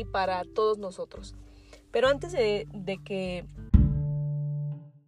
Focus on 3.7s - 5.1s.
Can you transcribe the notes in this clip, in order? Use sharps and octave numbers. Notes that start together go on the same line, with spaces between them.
D3